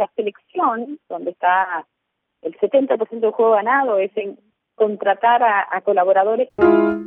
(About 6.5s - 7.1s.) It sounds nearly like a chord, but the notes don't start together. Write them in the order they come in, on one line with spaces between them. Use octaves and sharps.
G#3 F4 E4